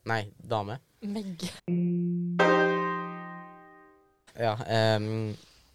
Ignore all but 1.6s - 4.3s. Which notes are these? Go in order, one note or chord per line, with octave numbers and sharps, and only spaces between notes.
F3
D#4 G4 C5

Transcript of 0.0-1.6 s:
Nei, dame. Megge.